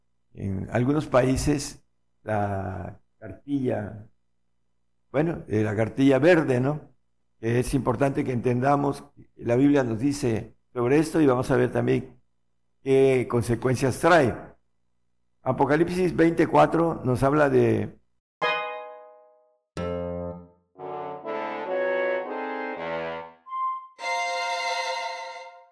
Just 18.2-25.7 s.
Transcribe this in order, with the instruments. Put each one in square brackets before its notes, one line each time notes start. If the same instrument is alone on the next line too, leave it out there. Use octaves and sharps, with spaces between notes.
[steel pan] B4 D#5 G#5 C6
[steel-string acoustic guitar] F2
[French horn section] F#2 D3
D3 G#3 A3 C4 E4 A4
F2 F#3 F#4 B4 C#5
C4 D4 D#4 G#4 A4 C5
E2
[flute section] C6
[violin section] C5 F5 A#5 C7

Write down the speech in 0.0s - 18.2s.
en algunos países la cartilla, bueno, eh, la cartilla verde, ¿no? Es importante que entendamos, la Biblia nos dice sobre esto y vamos a ver también qué consecuencias trae. Apocalipsis 24 nos habla de